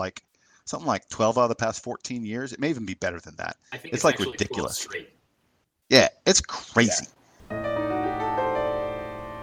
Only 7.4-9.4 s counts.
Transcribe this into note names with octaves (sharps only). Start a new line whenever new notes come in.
A2 D#5
D5
D#4
F#4
G4
A4
C5
D5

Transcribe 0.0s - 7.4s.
like something like 12 out of the past 14 years. It may even be better than that. I think it's, it's like ridiculous. Yeah, it's crazy.